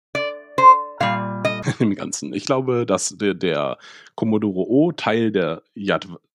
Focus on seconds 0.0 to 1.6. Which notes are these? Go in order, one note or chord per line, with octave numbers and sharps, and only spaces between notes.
D5
C5
A#2 G3 F5
D#5